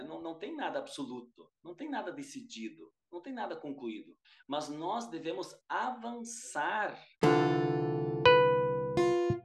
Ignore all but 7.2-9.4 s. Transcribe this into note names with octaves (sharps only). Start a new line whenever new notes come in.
C2 D3 E3 F4 A4
B4
F4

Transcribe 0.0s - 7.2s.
Não, não tem nada absoluto, não tem nada decidido, não tem nada concluído. Mas nós devemos avançar